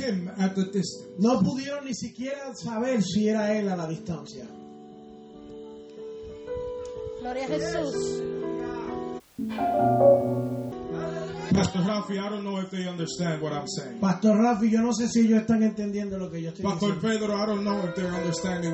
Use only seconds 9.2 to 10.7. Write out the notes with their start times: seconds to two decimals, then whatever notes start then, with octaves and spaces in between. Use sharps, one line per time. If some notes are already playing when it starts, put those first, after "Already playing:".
9.38 A3
9.58 F5
9.74 D5
9.79 B2 F5
10.00 C#5
10.20 B2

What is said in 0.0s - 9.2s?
him at the distance. no pudieron ni siquiera saber si era él a la distancia. Gloria a Jesús.